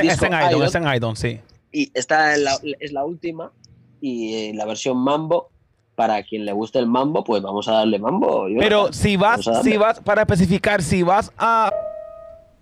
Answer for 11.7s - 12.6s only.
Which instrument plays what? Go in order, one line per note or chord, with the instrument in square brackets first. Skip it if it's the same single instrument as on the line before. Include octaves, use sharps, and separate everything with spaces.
[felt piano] D#5 E5